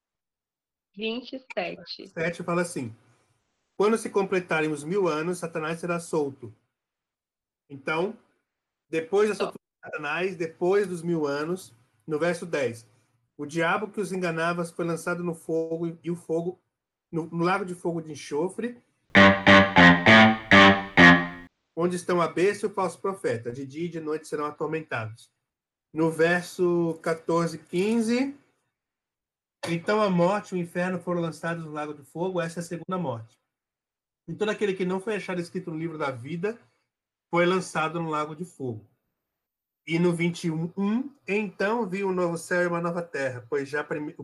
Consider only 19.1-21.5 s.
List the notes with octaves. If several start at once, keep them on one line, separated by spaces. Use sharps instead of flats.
G2
G2
F2
A2
G2
F2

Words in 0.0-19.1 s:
27. 7 fala assim: Quando se completarem os mil anos, Satanás será solto. Então, depois da Satanás depois dos mil anos, no verso 10. O diabo que os enganava foi lançado no fogo e o fogo no, no lago de fogo de enxofre,